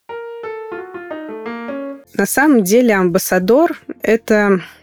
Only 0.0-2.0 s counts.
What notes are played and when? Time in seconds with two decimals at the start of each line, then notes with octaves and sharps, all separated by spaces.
0.09 A#4
0.43 A4
0.72 F4
0.77 F#4
0.94 F4
1.11 D#4
1.28 A3
1.46 A#3
1.68 C#4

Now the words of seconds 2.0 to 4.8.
На самом деле амбассадор– это